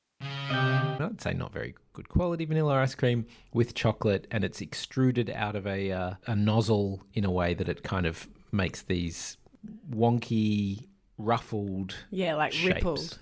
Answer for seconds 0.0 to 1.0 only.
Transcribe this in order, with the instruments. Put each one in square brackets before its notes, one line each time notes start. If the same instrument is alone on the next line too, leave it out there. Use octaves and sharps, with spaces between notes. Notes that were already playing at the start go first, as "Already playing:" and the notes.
[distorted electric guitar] C#3
[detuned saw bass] C3 [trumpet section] G4 [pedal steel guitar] D#5 G5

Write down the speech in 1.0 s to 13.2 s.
I'd say not very good quality vanilla ice cream with chocolate, and it's extruded out of a uh, a nozzle in a way that it kind of makes these wonky, ruffled Yeah, like shapes, rippled.